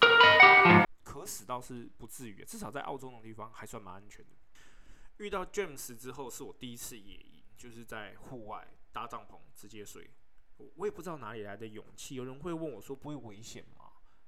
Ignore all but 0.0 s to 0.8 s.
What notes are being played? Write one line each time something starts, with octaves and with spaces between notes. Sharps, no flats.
A#4
D#5 B5
G4 F#5
G#2 F3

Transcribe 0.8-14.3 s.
渴死倒是不至于，至少在澳洲那种地方还算蛮安全的。遇到 James 之后，是我第一次野营。就是在户外搭帐篷直接睡，我我也不知道哪里来的勇气。有人会问我说：“不会危险吗？”